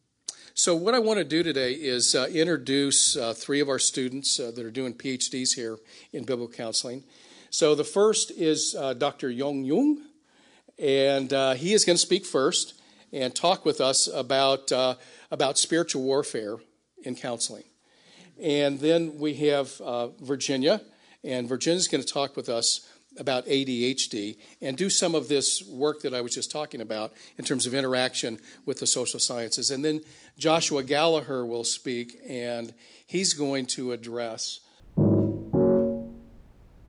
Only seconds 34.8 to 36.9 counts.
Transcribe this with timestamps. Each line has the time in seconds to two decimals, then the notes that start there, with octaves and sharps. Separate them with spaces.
34.97 G#1 G#2 F#3 A3 E4
35.53 F#1 F#2 C#3 F#3